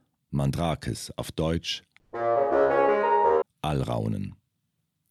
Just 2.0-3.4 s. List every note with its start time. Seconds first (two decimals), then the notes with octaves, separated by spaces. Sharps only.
2.14 A#2
2.36 C#3
2.51 C#2
2.70 C#4
2.88 G#3
3.03 A#5
3.24 D#2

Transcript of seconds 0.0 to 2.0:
Mandrakes, auf Deutsch